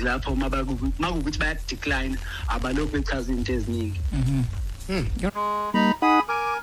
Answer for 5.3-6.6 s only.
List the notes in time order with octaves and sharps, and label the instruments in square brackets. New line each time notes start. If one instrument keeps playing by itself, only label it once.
[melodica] G#3
[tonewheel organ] G3 A#3 [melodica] D#4 A#5 B5
[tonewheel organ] D#4 F#5 [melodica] G#4 B5 D#6
[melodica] A#4 G#5 [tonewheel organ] D6